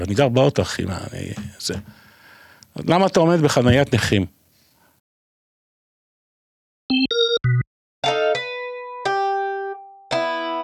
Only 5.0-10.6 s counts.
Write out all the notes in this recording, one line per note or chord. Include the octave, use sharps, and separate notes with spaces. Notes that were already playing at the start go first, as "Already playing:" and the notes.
C4
A#4
B2
D#4 A4 F5
B4
G4
B3 E4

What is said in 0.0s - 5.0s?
אני גר באוטו, אחי, מה אני... זה. למה אתה עומד בחניית נכים?